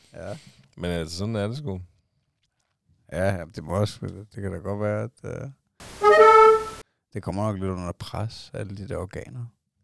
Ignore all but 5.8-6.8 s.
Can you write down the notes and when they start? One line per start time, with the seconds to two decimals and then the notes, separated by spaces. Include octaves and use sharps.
6.03 G#4
6.11 D#5
6.19 A4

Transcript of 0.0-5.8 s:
Ja. Men altså, sådan er det sgu. Ja, ja, det må også, det kan da godt være, at uh,